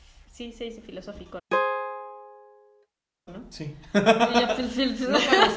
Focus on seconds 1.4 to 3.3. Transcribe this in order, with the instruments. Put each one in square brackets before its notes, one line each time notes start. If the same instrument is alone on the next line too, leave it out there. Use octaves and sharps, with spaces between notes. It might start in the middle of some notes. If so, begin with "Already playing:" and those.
[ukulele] G#4 C5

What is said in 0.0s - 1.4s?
Sí, se dice filosófico,